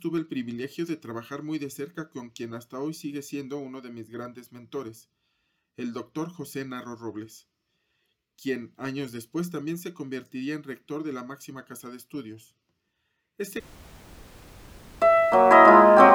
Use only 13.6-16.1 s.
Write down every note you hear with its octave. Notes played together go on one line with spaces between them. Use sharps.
E5
F#3 A#3
E4 A#4 D#5
G#3 F4
F#3 C4 G4